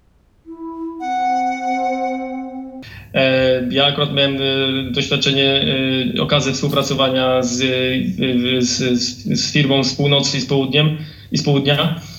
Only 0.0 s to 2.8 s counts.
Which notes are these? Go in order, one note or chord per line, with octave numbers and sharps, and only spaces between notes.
E4
C4 F#5